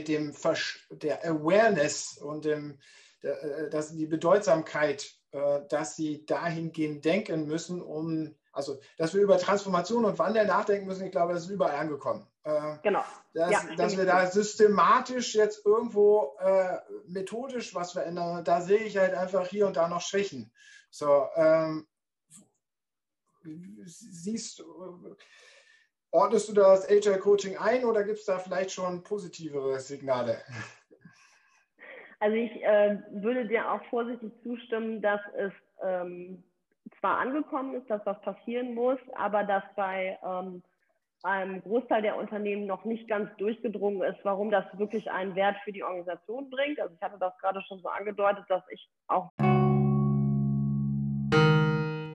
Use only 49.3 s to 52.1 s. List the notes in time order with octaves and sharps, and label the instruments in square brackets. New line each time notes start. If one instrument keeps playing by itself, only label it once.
[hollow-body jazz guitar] C#2 F#4
[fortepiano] D#3